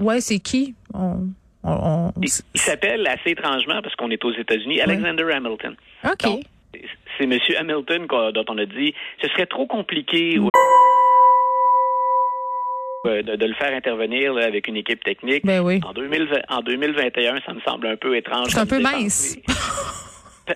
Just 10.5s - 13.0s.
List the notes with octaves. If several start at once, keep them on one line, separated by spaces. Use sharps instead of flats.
C5 B5